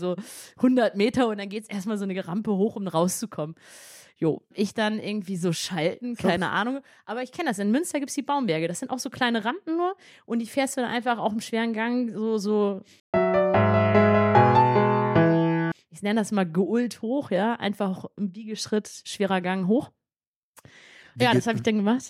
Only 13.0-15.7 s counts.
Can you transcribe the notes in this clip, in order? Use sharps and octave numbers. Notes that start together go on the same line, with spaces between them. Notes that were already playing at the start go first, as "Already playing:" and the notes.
F#3 E5
D5
G#2 E5
E5
G#3 E5
E5
B2 G#5
A5
G#3
E3